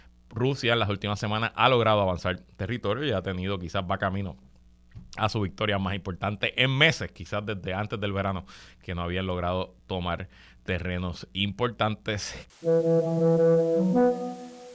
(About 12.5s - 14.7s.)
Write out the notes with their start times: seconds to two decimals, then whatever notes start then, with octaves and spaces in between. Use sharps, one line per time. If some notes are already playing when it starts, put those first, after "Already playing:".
12.64 E3
12.82 E3
13.01 E3
13.19 E3
13.38 E3
13.56 E3
13.75 F#3
13.93 B3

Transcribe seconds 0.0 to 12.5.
Rusia en las últimas semanas ha logrado avanzar territorio y ha tenido, quizás va camino a su victoria más importante en meses, quizás desde antes del verano, que no habían logrado tomar terrenos importantes.